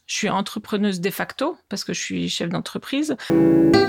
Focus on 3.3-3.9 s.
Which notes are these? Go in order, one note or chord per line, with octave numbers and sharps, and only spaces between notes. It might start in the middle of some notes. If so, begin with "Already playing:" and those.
Already playing: D2 C#3 E3 G3
G4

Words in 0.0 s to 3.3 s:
Je suis entrepreneuse de facto parce que je suis chef d'entreprise